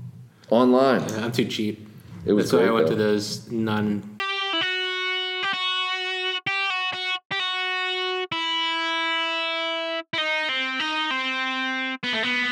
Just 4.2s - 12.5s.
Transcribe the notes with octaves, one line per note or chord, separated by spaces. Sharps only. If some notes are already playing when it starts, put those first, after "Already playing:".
Already playing: G4
E4
F#4
G4
F#4
G4
F#4
F#4
G4
F#4
E4
E4
D#4
C4
D#4
C4
B3
A3
B3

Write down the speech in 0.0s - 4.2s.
Online. yeah, I'm too cheap. It was That's why I went to those non